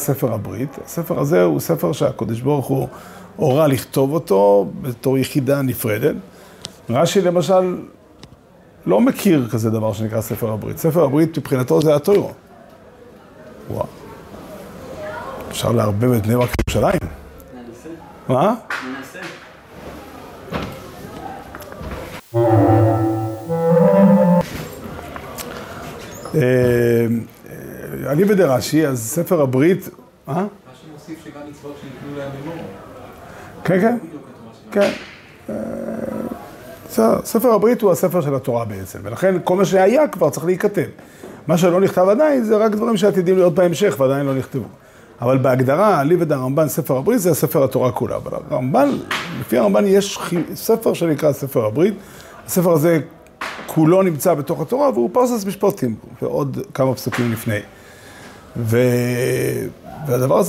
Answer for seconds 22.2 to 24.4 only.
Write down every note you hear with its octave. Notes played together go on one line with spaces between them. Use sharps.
A#2
A2
G2
A2
E3
F3
G3
G3
F3
F3